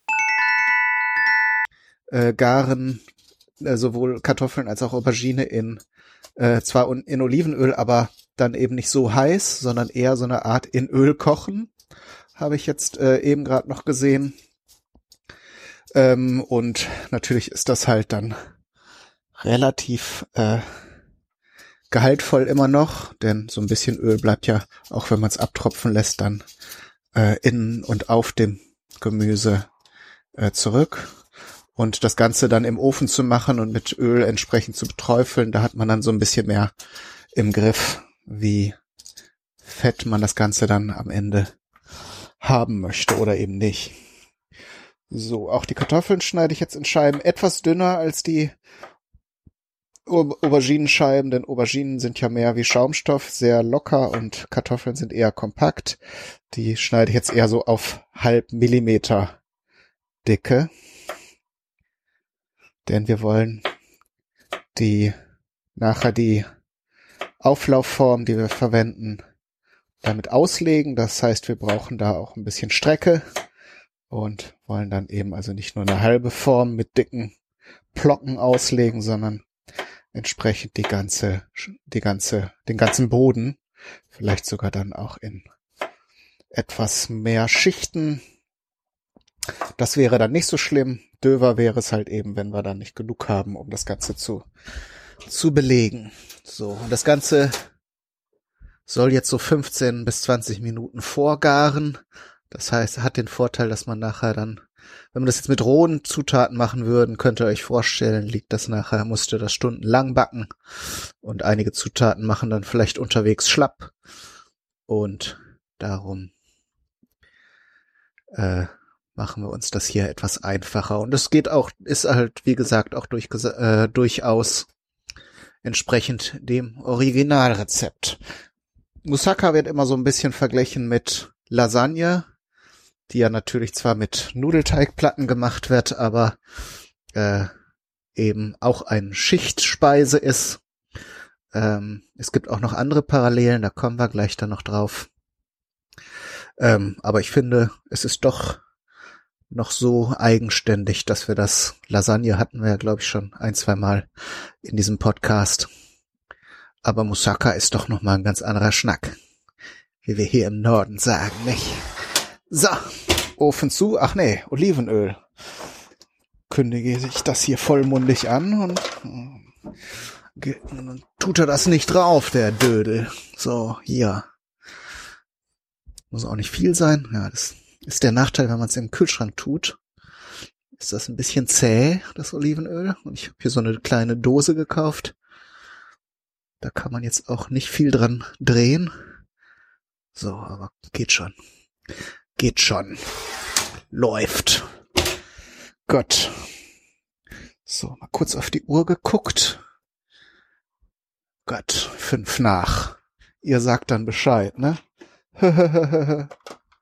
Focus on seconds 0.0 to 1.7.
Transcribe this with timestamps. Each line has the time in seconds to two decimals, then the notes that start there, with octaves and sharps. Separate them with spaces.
0.09 A5 E7
0.13 F#6
0.19 C#7
0.29 B6
0.38 B5 F#6 A6
0.48 B6
0.58 C#7
0.67 B5 F#6 B6
0.97 A5 F#6
1.16 A6
1.26 A5 F#6 B6